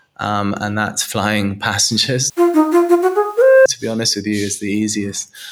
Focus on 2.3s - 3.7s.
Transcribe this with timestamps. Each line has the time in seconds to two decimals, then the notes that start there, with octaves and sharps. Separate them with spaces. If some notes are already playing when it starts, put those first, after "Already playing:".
2.37 F4
2.54 D#4
2.72 F4
2.89 F4
3.02 F#4
3.15 G#4
3.37 A#4
3.42 C5